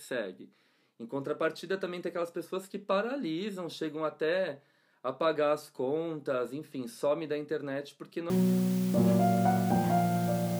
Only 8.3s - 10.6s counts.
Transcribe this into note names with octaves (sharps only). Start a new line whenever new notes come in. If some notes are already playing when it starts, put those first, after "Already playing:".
Already playing: B2 F#3
A#2 F#3 D5
F5
F#5
A#2 F3 G5
F5
D5